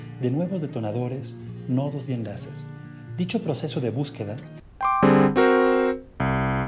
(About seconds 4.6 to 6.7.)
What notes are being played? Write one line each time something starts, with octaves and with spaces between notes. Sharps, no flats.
G5 C6 D6
D3 G3 C4 G#4
C4 F#4 A#4 C5
C2